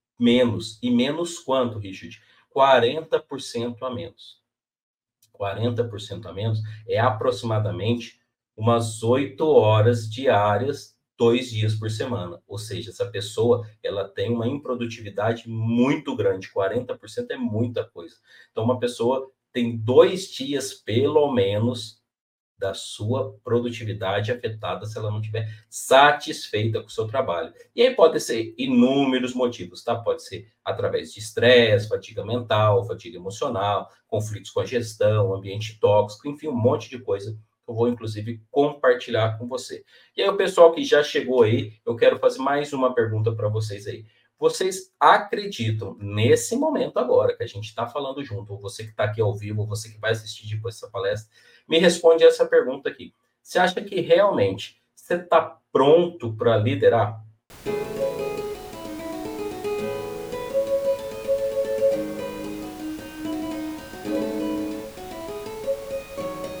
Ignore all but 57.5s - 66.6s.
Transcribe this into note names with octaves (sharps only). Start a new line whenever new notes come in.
E2 C#3 F#3 A3 G#4
A4
C#5
B4
G#4
G#4
F#4
E4
D#4
E4
F#4
A4
G#4
F#4
G#4
A2 E3 B3
B4
C#5
C#5
B4
A4
D#5
C#5
A4
C#5
A4
C#5
F#2 D#3 G#3 C#5
B4
G#4
F#4
D#4
D#4
E4
F#4
E4
D#4
D#4
F#4
G#2 D#3 A3 C#4 G#4
B4
A4
B4
B4
A4
F#4
E4
G#4
A4
C#5
D#5
E2 D#3 F#3 C#5
D#5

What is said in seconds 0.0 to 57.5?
menos. E menos quanto, Richard? 40% a menos. 40% a menos é aproximadamente umas 8 horas diárias dois dias por semana. Ou seja, essa pessoa ela tem uma improdutividade muito grande, 40% é muita coisa. Então, uma pessoa tem dois dias, pelo menos, da sua produtividade afetada se ela não estiver satisfeita com o seu trabalho. E aí pode ser inúmeros motivos, tá? Pode ser através de estresse, fatiga mental, fatiga emocional, conflitos com a gestão, ambiente tóxico, enfim, um monte de coisa eu vou inclusive compartilhar com você. E aí o pessoal que já chegou aí, eu quero fazer mais uma pergunta para vocês aí. Vocês acreditam nesse momento agora que a gente está falando junto, ou você que está aqui ao vivo, ou você que vai assistir depois essa palestra, me responde essa pergunta aqui. Você acha que realmente você está pronto para liderar?